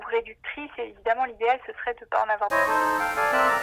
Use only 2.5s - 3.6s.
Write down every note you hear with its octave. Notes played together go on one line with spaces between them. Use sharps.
E4 C5 C#5 D#5 G#5
D#4 A4 C5
F5 G5
A4 D5 F5 G#5
C4 A#4 D5 E5 E6 F#6
A#5 D6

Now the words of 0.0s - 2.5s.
réductrices. Et évidemment, l'idéal, ce serait de pas en avoir